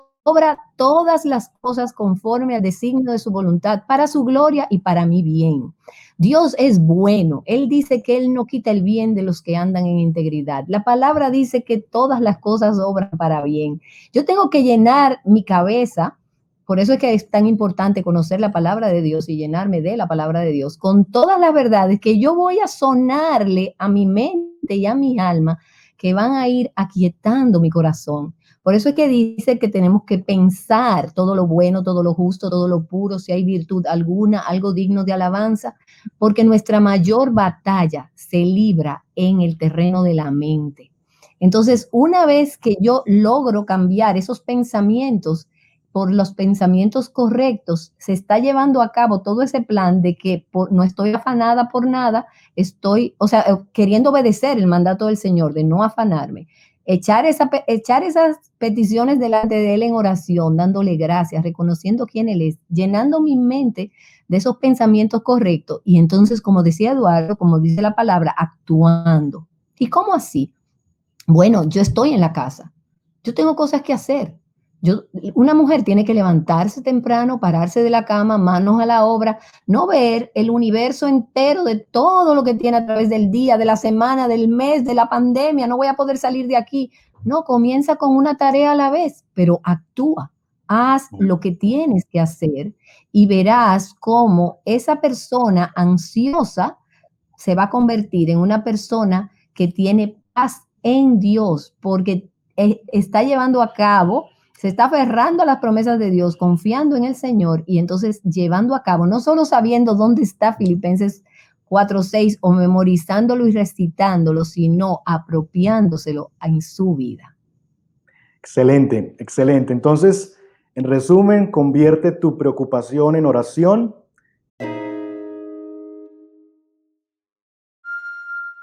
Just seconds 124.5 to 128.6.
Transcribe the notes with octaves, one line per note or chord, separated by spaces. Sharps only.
D#4 E4 G#4 C5 E5
F6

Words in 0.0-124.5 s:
obra todas las cosas conforme al designio de su voluntad, para su gloria y para mi bien. Dios es bueno. Él dice que Él no quita el bien de los que andan en integridad. La palabra dice que todas las cosas obran para bien. Yo tengo que llenar mi cabeza. Por eso es que es tan importante conocer la palabra de Dios y llenarme de la palabra de Dios con todas las verdades que yo voy a sonarle a mi mente y a mi alma que van a ir aquietando mi corazón por eso es que dice que tenemos que pensar todo lo bueno, todo lo justo, todo lo puro, si hay virtud alguna, algo digno de alabanza, porque nuestra mayor batalla se libra en el terreno de la mente. Entonces, una vez que yo logro cambiar esos pensamientos por los pensamientos correctos, se está llevando a cabo todo ese plan de que no estoy afanada por nada, estoy, o sea, queriendo obedecer el mandato del Señor de no afanarme echar, echar esas peticiones delante de Él en oración, dándole gracias, reconociendo quién Él es, llenando mi mente de esos pensamientos correctos y entonces, como decía Eduardo, como dice la palabra, actuando. ¿Y cómo así? Bueno, yo estoy en la casa, yo tengo cosas que hacer, una mujer tiene que levantarse temprano, pararse de la cama, manos a la obra, no ver el universo entero de todo lo que tiene a través del día, de la semana, del mes, de la pandemia, no voy a poder salir de aquí. No, comienza con una tarea a la vez, pero actúa, haz lo que tienes que hacer y verás cómo esa persona ansiosa se va a convertir en una persona que tiene paz en Dios, porque eh, está llevando a cabo se está aferrando a las promesas de Dios, confiando en el Señor y entonces llevando a cabo, no solo sabiendo dónde está Filipenses 4.6 o memorizándolo y recitándolo, sino apropiándoselo en su vida. Excelente, excelente. Entonces, en resumen, convierte tu preocupación en oración,